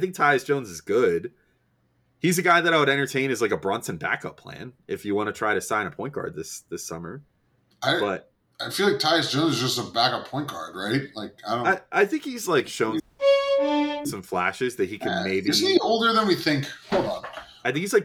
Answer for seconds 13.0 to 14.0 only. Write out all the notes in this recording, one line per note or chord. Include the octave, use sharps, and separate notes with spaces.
C#5
D4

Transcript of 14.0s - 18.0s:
some flashes that he can Uh, maybe. Isn't he older than we think? Hold on. I think he's like